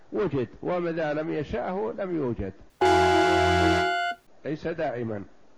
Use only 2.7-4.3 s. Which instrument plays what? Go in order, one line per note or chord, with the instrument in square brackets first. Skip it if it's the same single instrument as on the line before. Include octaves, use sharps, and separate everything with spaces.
[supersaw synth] F2 E4 [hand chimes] F#4 G#5 [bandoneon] F5 F#6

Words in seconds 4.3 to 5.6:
ليس دائما.